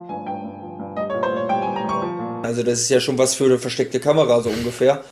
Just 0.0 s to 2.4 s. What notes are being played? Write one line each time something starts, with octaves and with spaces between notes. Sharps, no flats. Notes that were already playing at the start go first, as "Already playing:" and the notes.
Already playing: F3
G2 G#5
G2 G5
G2
F3
G2
G3 D#5
C#5
A#2
C5
A#2 C#5
G3 G5
G#5
G3
A#5
G3 C#6
F3
A#2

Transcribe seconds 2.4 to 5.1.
Also das ist ja schon was für eine versteckte Kamera so ungefähr.